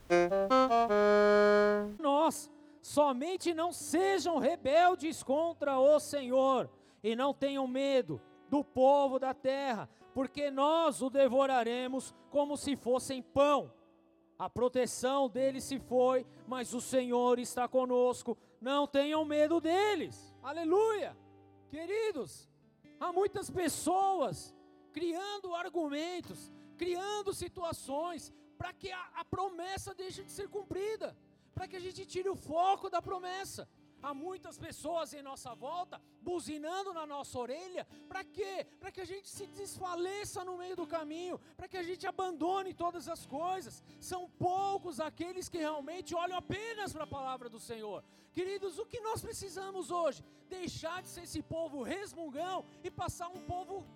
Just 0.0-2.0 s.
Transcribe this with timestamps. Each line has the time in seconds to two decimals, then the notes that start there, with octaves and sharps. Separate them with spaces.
0.11 F3
0.31 G3
0.51 C4
0.70 A#3
0.90 G#3